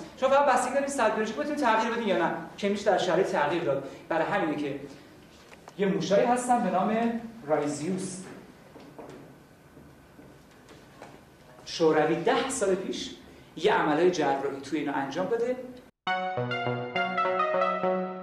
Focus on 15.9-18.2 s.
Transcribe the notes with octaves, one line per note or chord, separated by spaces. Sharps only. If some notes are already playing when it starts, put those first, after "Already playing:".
F#3 F#5
B2
F5
B2
F#3 F5
E5
F#3
D#5
F#3
E5
F#3